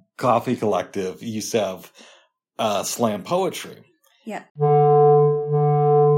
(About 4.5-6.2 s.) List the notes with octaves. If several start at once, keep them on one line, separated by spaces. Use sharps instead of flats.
D3
D3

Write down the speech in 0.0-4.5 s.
Coffee Collective used to have uh, slam poetry. Yeah.